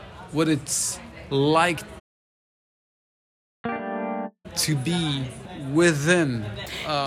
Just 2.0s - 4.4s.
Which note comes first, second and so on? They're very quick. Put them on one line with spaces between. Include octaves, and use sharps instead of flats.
A#3 G4 D4 A3 G3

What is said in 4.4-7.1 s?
to be uh...